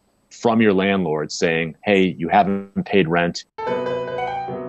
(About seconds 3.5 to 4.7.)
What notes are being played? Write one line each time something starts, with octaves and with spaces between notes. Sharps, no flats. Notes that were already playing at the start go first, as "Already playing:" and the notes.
A4
C3 F#3 B3 B4
B4
B4
F#5
G5
C3 F#3 B3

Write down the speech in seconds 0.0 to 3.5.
from your landlord saying, Hey, you haven't paid rent.